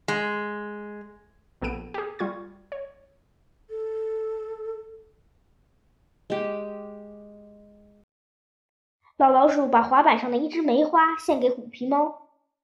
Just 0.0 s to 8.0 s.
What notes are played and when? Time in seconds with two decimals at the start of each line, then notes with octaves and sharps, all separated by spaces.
0.08 G#3
1.62 A#1 B3 A4 G5 D7 D#7
1.94 G4 G#4
2.19 G3 F4 C#6 G#6
2.72 C#5
3.70 A4
6.30 G#3 G4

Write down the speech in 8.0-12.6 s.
老老鼠把滑板上的一枝梅花献给虎皮猫。